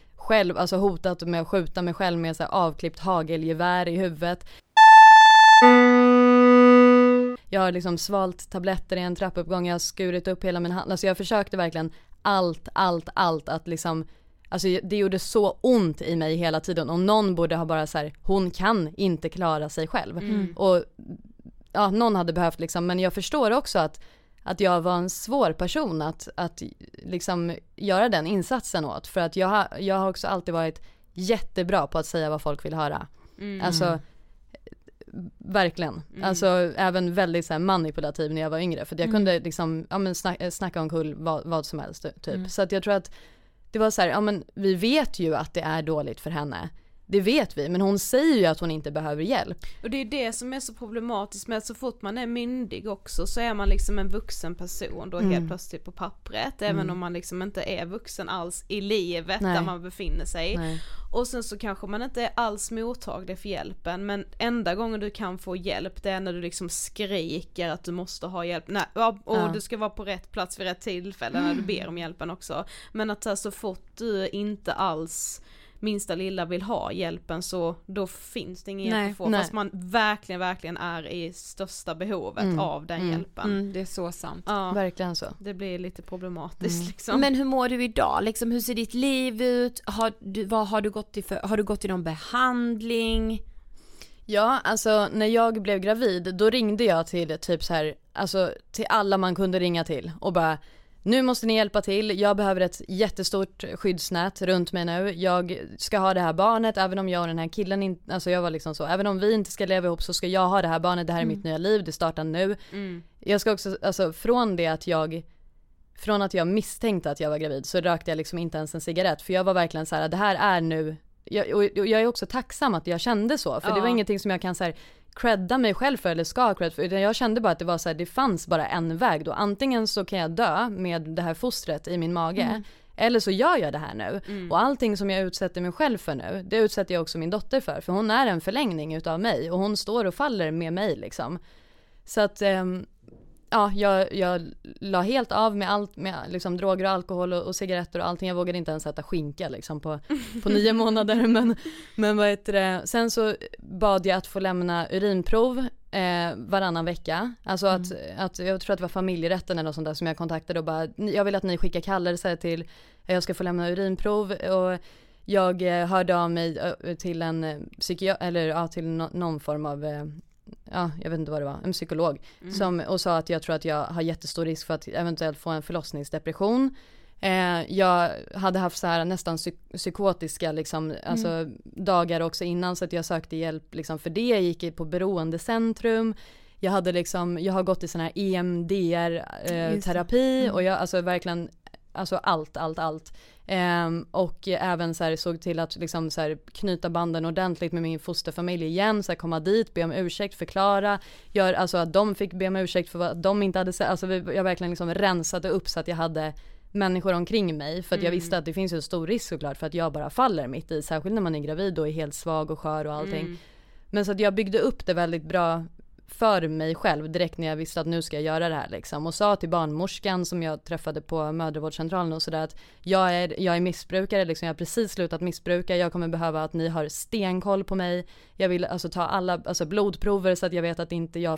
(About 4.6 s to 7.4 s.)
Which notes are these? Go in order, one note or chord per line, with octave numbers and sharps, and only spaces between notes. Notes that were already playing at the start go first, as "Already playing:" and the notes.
A5
B3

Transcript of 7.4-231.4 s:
Jag har liksom svalt tabletter i en trappuppgång, jag har skurit upp hela min hand. Alltså jag försökte verkligen allt, allt, allt att liksom Alltså det gjorde så ont i mig hela tiden och någon borde ha bara så här, hon kan inte klara sig själv. Mm. Och ja, någon hade behövt liksom, men jag förstår också att, att jag var en svår person att, att liksom göra den insatsen åt. För att jag, har, jag har också alltid varit jättebra på att säga vad folk vill höra. Mm. Alltså Verkligen. Mm. Alltså även väldigt så här, manipulativ när jag var yngre. För jag mm. kunde liksom, ja men snacka, snacka omkull vad, vad som helst typ. Mm. Så att jag tror att det var så här, ja men vi vet ju att det är dåligt för henne. Det vet vi, men hon säger ju att hon inte behöver hjälp. Och det är det som är så problematiskt med att så fort man är myndig också så är man liksom en vuxen person då mm. helt plötsligt på pappret, även mm. om man liksom inte är vuxen alls i livet Nej. där man befinner sig. Nej. Och sen så kanske man inte är alls mottaglig för hjälpen, men enda gången du kan få hjälp det är när du liksom skriker att du måste ha hjälp, Nej, och ja. du ska vara på rätt plats vid rätt tillfälle när du ber om hjälpen också. Men att så fort du inte alls minsta lilla vill ha hjälpen så då finns det ingen hjälp att få nej. fast man verkligen, verkligen är i största behovet mm, av den mm, hjälpen. Mm, det är så sant. Ja, verkligen så. Det blir lite problematiskt mm. liksom. Men hur mår du idag? Liksom, hur ser ditt liv ut? Har du, vad har du gått i för, har du gått i någon behandling? Ja, alltså när jag blev gravid då ringde jag till typ så här, alltså till alla man kunde ringa till och bara nu måste ni hjälpa till, jag behöver ett jättestort skyddsnät runt mig nu. Jag ska ha det här barnet, även om jag och den här killen inte, alltså jag var liksom så, även om vi inte ska leva ihop så ska jag ha det här barnet, det här är mm. mitt nya liv, det startar nu. Mm. Jag ska också, alltså från det att jag, från att jag misstänkte att jag var gravid så rökte jag liksom inte ens en cigarett, för jag var verkligen så här, det här är nu, jag, och jag är också tacksam att jag kände så, för ja. det var ingenting som jag kan säga credda mig själv för eller ska cred för, utan jag kände bara att det var så här, det fanns bara en väg då. Antingen så kan jag dö med det här fostret i min mage, mm. eller så gör jag det här nu. Mm. Och allting som jag utsätter mig själv för nu, det utsätter jag också min dotter för, för hon är en förlängning utav mig och hon står och faller med mig liksom. Så att um, ja, jag, jag la helt av med allt, med liksom droger och alkohol och, och cigaretter och allting. Jag vågade inte ens äta skinka liksom på, på nio månader. Men, men vad heter det, sen så bad jag att få lämna urinprov eh, varannan vecka. Alltså mm. att, att, jag tror att det var familjerätten eller något sånt där som jag kontaktade och bara, jag vill att ni skickar kallelse till, jag ska få lämna urinprov och jag eh, hörde av mig eh, till en eh, psykiater, eller ja, till någon form av ja, jag vet inte vad det var, en psykolog. Mm. Som, och sa att jag tror att jag har jättestor risk för att eventuellt få en förlossningsdepression. Eh, jag hade haft så här nästan psyk psykotiska liksom, alltså, mm. dagar också innan så att jag sökte hjälp liksom, för det. Jag gick på beroendecentrum. Jag hade liksom, jag har gått i sån här EMDR eh, mm. och jag alltså verkligen Alltså allt, allt, allt. Um, och även så här, såg till att liksom så här, knyta banden ordentligt med min fosterfamilj igen, så här, komma dit, be om ursäkt, förklara, gör, alltså att de fick be om ursäkt för vad de inte hade sett, alltså jag verkligen liksom rensade upp så att jag hade människor omkring mig för att mm. jag visste att det finns en stor risk såklart för att jag bara faller mitt i, särskilt när man är gravid och är helt svag och skör och allting. Mm. Men så att jag byggde upp det väldigt bra för mig själv direkt när jag visste att nu ska jag göra det här liksom. Och sa till barnmorskan som jag träffade på mödravårdscentralen och sådär att jag är, jag är missbrukare liksom, jag har precis slutat missbruka, jag kommer behöva att ni har stenkoll på mig, jag vill alltså ta alla alltså blodprover så att jag vet att inte jag har